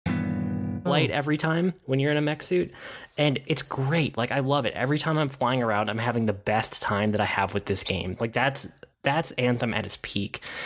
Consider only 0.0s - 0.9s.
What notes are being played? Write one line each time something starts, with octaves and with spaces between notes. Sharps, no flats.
D#1 G2 E3 B3